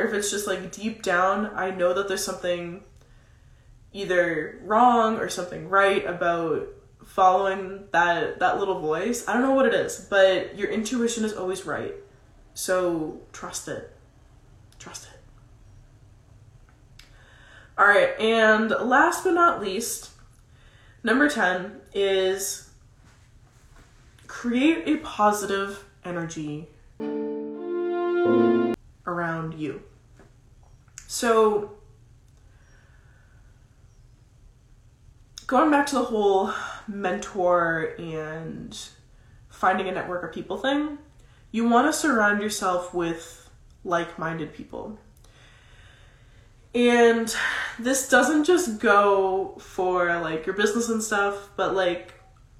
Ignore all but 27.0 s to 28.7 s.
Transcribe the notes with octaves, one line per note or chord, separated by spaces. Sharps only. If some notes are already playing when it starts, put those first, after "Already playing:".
Already playing: A3 D4 A4
F4
A#2 A3 C4 E4 A#4